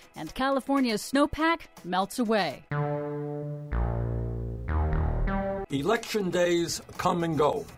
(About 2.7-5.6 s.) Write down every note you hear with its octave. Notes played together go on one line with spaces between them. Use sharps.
D3
A#1
D#2
D#1
G3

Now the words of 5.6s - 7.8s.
Election days come and go.